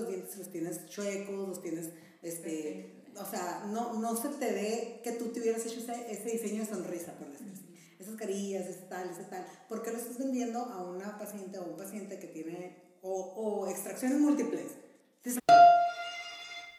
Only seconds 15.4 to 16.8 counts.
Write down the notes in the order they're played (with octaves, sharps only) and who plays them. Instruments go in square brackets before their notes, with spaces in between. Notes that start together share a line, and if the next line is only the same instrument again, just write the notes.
[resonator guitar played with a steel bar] F5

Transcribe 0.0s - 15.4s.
los dientes, los tienes chuecos, los tienes, este, o sea, no, no se te ve que tú te hubieras hecho ese, ese diseño de sonrisa, por decirlo. Esas carillas, ese tal, ese tal. ¿Por qué lo estás vendiendo a una paciente o un paciente que tiene, o, o extracciones múltiples? Te Sí.